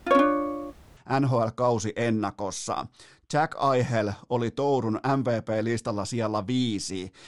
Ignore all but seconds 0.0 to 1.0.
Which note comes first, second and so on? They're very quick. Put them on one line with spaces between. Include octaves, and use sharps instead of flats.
F4 C#5 C#4 D4